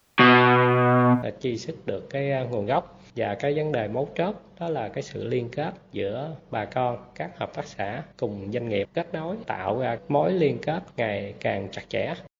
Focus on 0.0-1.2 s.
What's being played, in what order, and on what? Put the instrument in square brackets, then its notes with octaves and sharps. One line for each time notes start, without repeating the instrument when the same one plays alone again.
[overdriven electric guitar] B2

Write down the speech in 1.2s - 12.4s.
chi xuất được cái nguồn gốc và cái vấn đề mấu chốt đó là cái sự liên kết giữa bà con các hợp tác xã cùng doanh nghiệp kết nối tạo ra mối liên kết ngày càng chặt chẽ.